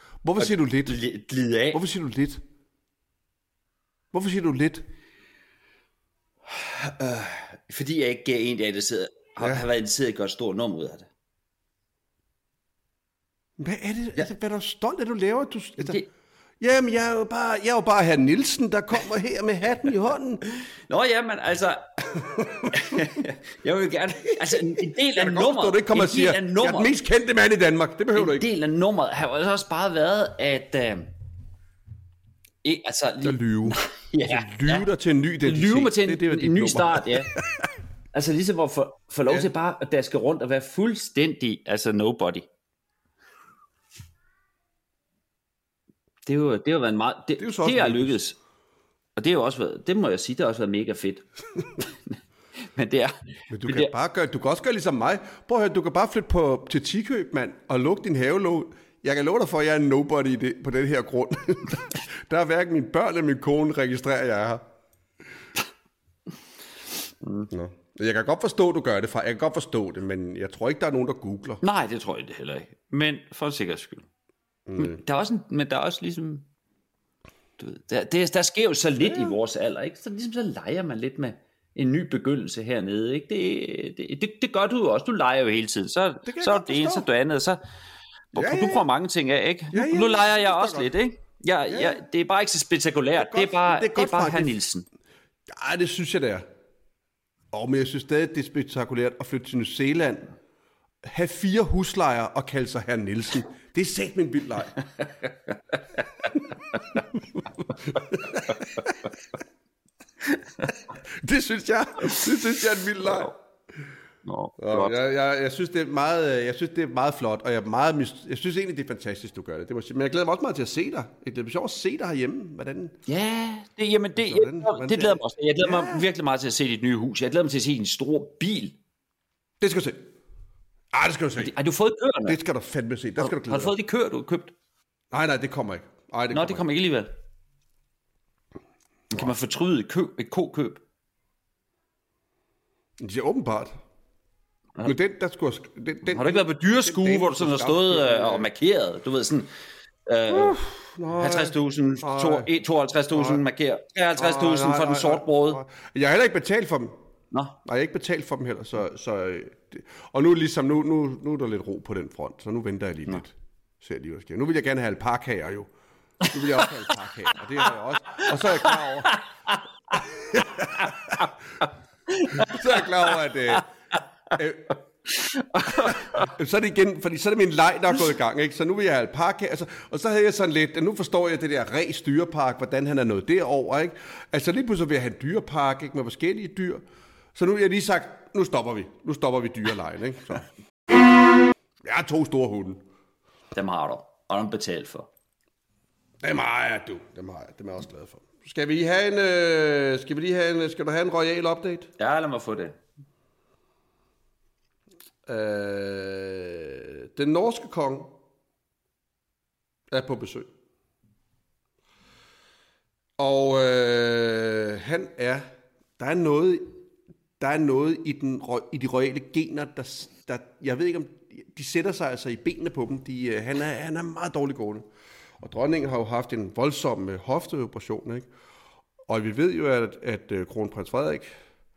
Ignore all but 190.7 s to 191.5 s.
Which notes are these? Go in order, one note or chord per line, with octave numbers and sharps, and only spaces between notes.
B3 F4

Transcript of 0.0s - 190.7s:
Hvorfor siger du lidt? gli- glide af. Hvorfor siger du lidt? Hvorfor siger du lidt? Fordi jeg ikke en, der er interesseret, har, Ja. har været interesseret i at gøre et stort nummer ud af det. Hvad er det? Ja. Altså, hvad er du stolt af, du laver? Du, altså, det- Jamen, jeg er jo bare, jeg er jo bare herr Nielsen, der kommer her med hatten i hånden. Nå ja, men altså... jeg vil gerne... Altså, en, en del af godt nummeret... forstå, du ikke kommer en og siger, af jeg er den mest kendte mand i Danmark. Det behøver du en ikke. del af nummeret har jo også bare været, at... Øh, ikke, altså, At lige, lyve. ja, Lyve ja, dig til en ny identitet. lyve mig til en, Det er det, er dit en ny start, ja. altså ligesom at få, få lov Ja. til bare at daske rundt og være fuldstændig, altså nobody. Det er jo, det har været en meget, det, er jo så det, det har lykkedes. Og det har jo også været, det må jeg sige, det har også været mega fedt. Men det er, Men du det kan, er- bare gøre, du kan også gøre ligesom mig. Prøv at høre, du kan bare flytte på, til Tikøb, mand, og lukke din havelåg. Jeg kan love dig for, at jeg er en nobody i det, på den her grund. der er hverken mine børn eller min kone registrerer, jeg er her. Mm. Nå. Jeg kan godt forstå, at du gør det fra. Jeg kan godt forstå det, men jeg tror ikke, der er nogen, der googler. Nej, det tror jeg det heller ikke. Men for en sikkerheds skyld. Mm. Men, der er også en, men der er også ligesom... Du ved, der, der, der sker jo så lidt ja. i vores alder, ikke? Så ligesom så leger man lidt med en ny begyndelse hernede, ikke? Det, det, det, det gør du jo også. Du leger jo hele tiden. Så, så er det ene, så du andet, så... Ja, ja, ja. Du prøver mange ting af, ikke? Nu, ja, ja, nu leger jeg også godt. lidt, ikke? Ja, ja. Ja, det er bare ikke så spektakulært. Det er, det er bare, det er, det er bare herr Nielsen. Ja, det synes jeg, det er. Og men jeg synes stadig, det er spektakulært at flytte til New Zealand, have fire huslejer og kalde sig herr Nielsen. Det er sat min vild leg. det synes jeg, det synes jeg er en vild leg. Nå, Nå jeg, jeg, jeg, synes, det er meget, jeg synes, det er meget flot, og jeg, er meget, jeg synes egentlig, det er fantastisk, du gør det. det må, men jeg glæder mig også meget til at se dig. Det bliver sjovt at se dig herhjemme. Hvordan, ja, det, jamen det, hvordan, jeg, hvordan, det glæder mig også. Jeg glæder ja. mig virkelig meget til at se dit nye hus. Jeg glæder mig til at se en stor bil. Det skal du se. Ej, det skal du se. Har du fået køerne? Det skal du fandme se. Der skal du Har du fået de køer, du har købt? Nej, nej, det kommer ikke. Ej, det Nå, kommer det kommer ikke alligevel. Kan man fortryde et, køb, et kokøb? Det er åbenbart. Men den, der skulle... Den, den, har du ikke været på dyreskue, hvor du sådan har stået øh, og markeret? Du ved sådan... Øh, 50.000, 52.000 markeret, 53.000 for den sortbrød. Jeg har heller ikke betalt for dem. Nå. Nej, jeg har ikke betalt for dem heller, så, så øh, det, og nu, ligesom, nu, nu, nu er der lidt ro på den front, så nu venter jeg lige Nå. lidt. Ser lige, hvad sker. Nu vil jeg gerne have alpakaer jo. Nu vil jeg også have alpakaer, og det har jeg også. Og så er jeg klar over... så er jeg klar over, at... Øh, øh, så er det igen, fordi så er det min leg, der er gået i gang, ikke? Så nu vil jeg have alpaka, altså, og så havde jeg sådan lidt, nu forstår jeg det der ræs dyrepark, hvordan han er nået derover, ikke? Altså lige pludselig vil jeg have en dyrepark, ikke? Med forskellige dyr. Så nu har jeg lige sagt, nu stopper vi. Nu stopper vi dyrelejen, ikke? Så.